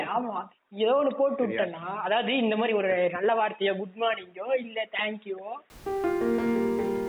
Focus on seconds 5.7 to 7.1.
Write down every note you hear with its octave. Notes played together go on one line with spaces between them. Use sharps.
G4
F4
A#3
A#3
G3
G3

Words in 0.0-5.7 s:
ஆமா. ஏதோ ஒண்ணு போட்டு விட்டேன்னா அதாவது இந்த மாதிரி ஒரு நல்ல வார்த்தையோ குட் மார்னிங்கோ இல்ல தேங்க்யூ